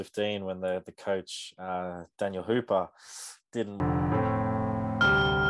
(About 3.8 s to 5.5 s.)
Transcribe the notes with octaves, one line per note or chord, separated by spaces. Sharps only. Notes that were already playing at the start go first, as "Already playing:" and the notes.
Already playing: F1 F2 D3
A2 A3 C4
D2 C3 G3 F6